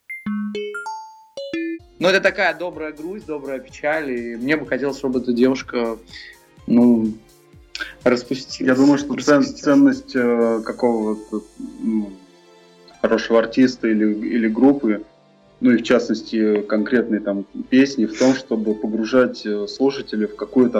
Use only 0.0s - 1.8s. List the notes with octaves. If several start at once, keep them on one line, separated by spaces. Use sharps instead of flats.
C7
G#3
G#4
F6
A5
C#5
E4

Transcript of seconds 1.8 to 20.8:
ну, это такая добрая грусть, добрая печаль, и мне бы хотелось, чтобы эта девушка, ну, распустилась. Я думаю, что цен, ценность э, какого-то ну, хорошего артиста или, или группы, ну и в частности конкретной там песни, в том, чтобы погружать э, слушателей в какую-то